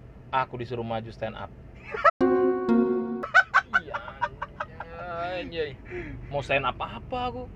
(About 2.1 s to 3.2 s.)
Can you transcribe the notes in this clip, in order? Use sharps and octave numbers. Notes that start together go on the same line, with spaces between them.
C4 F#4
A#3 F#4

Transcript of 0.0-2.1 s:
Aku disuruh maju stand up.